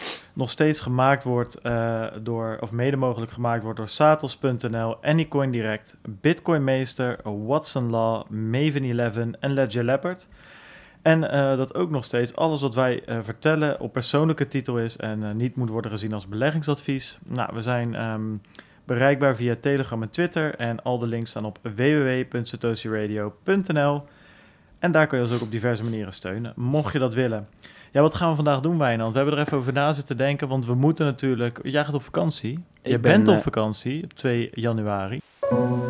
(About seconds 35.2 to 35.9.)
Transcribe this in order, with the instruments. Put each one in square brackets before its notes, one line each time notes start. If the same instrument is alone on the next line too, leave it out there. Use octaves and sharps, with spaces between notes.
[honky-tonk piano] C#5
[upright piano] B2 [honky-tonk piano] B4